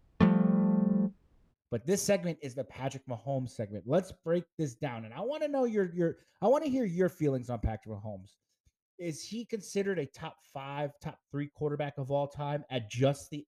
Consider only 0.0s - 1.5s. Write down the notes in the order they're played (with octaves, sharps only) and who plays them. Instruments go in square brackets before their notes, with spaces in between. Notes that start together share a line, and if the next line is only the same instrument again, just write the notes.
[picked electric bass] F3 G3 A3